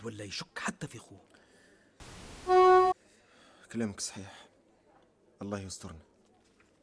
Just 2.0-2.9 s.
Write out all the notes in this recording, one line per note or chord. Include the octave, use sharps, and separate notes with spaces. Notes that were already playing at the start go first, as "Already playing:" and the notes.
F#4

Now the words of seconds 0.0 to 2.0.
ولا يشك حتى في خوه